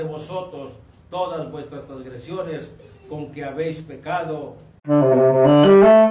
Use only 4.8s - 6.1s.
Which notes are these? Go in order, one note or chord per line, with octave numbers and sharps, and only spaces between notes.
D3
C3
B2
C3
C3
D3
G3
A3